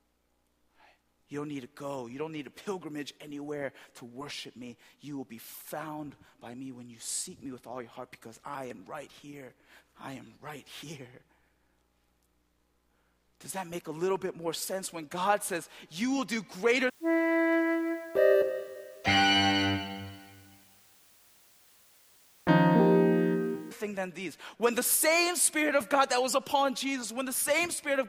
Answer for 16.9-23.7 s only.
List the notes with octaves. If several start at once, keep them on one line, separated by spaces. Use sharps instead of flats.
E4
G4 C5 D5 D#5
G2 G5 F#6
D#3 F3 C#4 D#4
A#3 G4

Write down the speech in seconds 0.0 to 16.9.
You don't need to go, you don't need a pilgrimage anywhere to worship me. You will be found by me when you seek me with all your heart because I am right here. I am right here. Does that make a little bit more sense when God says, You will do greater